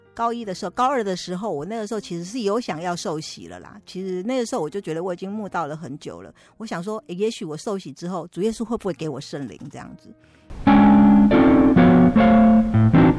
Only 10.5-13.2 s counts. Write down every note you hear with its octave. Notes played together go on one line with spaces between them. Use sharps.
G#3 C#4 D4 G5 G#5
C4 C#4 D#4 F4 A4 D5
F3 B3 F#4 C#5 F5
A3 C5 C#5 F5
A2
E3 C4 D4 D#4 F#4